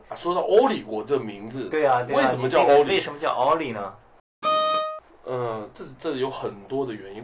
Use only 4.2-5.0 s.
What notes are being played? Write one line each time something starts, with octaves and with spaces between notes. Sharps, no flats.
D#5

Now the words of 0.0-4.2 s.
啊说到欧里，我这名字，对啊，对啊为什么叫欧里为什么叫欧里呢？